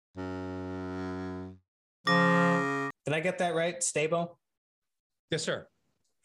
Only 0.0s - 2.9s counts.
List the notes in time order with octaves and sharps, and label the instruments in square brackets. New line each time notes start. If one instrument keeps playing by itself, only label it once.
[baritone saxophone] F#2
[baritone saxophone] C#3 [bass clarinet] F3 [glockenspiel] D6 A#6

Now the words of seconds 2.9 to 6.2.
Did I get that right? Stabo? Yes, sir.